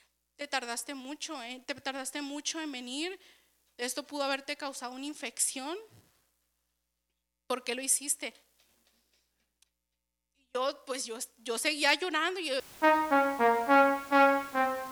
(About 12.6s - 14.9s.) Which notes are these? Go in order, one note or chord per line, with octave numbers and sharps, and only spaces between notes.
D#4
C#4
A#3
C#4
C#4
C4